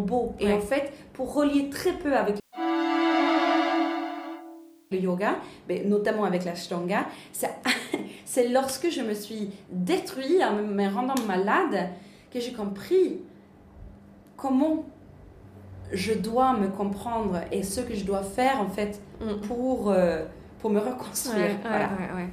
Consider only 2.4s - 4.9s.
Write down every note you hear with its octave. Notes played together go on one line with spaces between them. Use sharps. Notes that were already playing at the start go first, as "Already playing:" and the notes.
D4 E4 F5 F#5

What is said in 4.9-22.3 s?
le yoga, mais notamment avec l'ashtanga, c'est c'est lorsque je me suis détruite en me rendant malade que j'ai compris comment je dois me comprendre et ce que je dois faire en fait Mm. pour, euh, pour me reconstruire. Ouais, voilà.